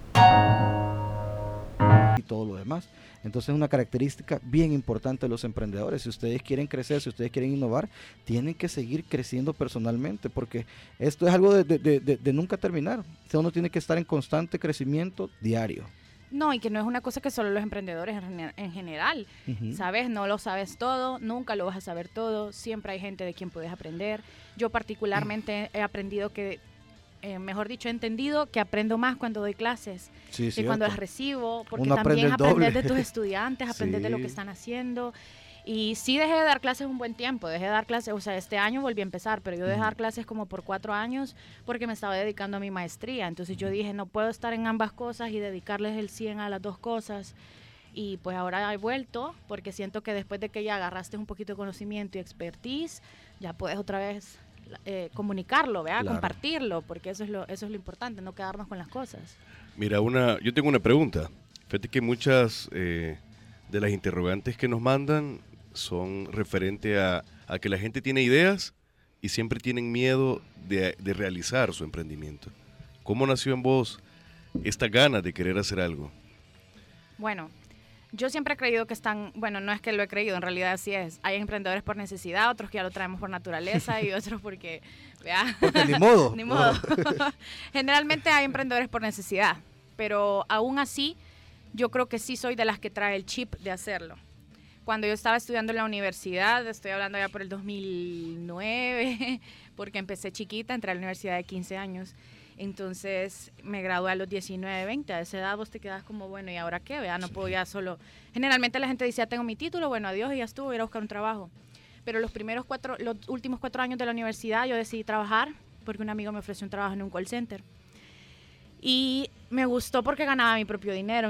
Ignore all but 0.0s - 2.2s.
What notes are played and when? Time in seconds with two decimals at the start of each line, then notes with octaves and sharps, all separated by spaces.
0.15 A2 C#5 F#5 A#5
0.30 G#2
0.47 A2
0.59 G#2
1.80 G#2
1.90 A2